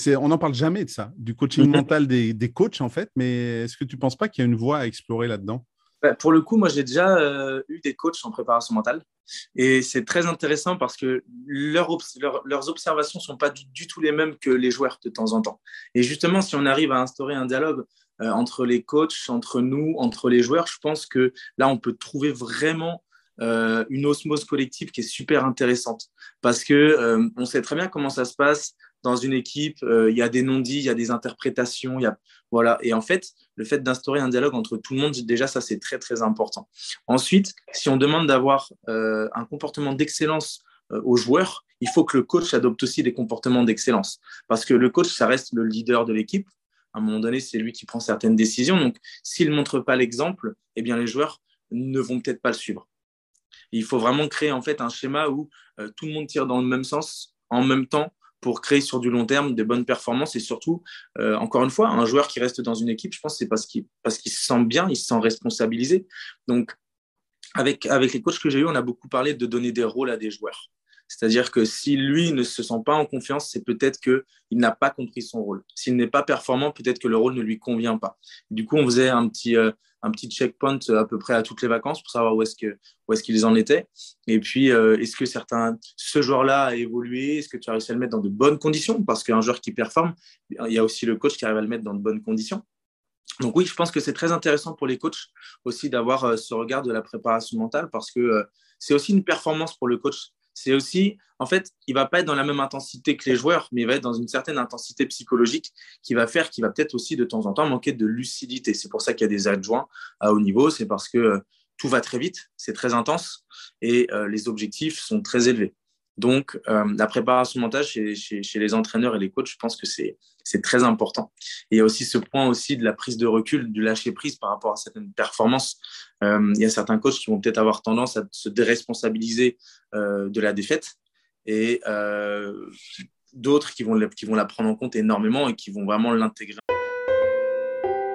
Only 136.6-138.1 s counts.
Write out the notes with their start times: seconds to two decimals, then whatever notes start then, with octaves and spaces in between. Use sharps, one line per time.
136.69 B4
137.08 C5
137.22 C5
137.84 G4